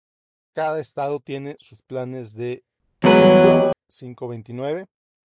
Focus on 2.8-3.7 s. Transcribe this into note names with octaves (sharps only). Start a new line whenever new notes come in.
E2 F#3 G#3 B4
G3
G4 C#5 D#5